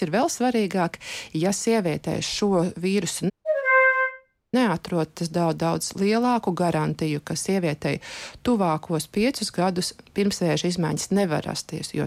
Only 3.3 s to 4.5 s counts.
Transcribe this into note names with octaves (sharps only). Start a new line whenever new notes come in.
D#5
C#5
C5